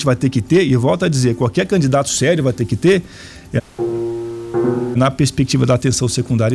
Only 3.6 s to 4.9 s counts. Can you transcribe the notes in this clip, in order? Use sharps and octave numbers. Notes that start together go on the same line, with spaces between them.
A#2
A#2
B2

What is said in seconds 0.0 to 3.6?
vai ter que ter, e volto a dizer, qualquer candidato sério vai ter que ter, é